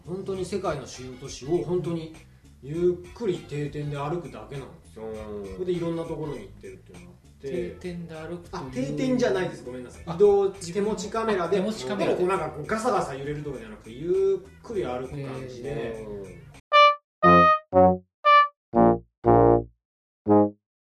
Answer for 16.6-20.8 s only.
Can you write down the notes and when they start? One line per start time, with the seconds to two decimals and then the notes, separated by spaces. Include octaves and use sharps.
16.73 D5
17.23 F2 F3 D#5
17.74 F#2 F#3
18.25 D5
18.75 A#1 A#2
19.26 A#1 A#2
20.27 G#2 G#3